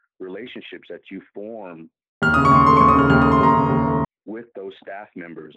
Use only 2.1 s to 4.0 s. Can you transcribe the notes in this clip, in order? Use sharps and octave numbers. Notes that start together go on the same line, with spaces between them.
D#2 F6
C#3 D#6
C#6
D#2 C6
A3 C6
C#6
D#2
D#6
C#3 F6
D#2 F6
D#6
A3
C6
D#2 A#5
C#3
D#2
A3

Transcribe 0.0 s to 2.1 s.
relationships that you form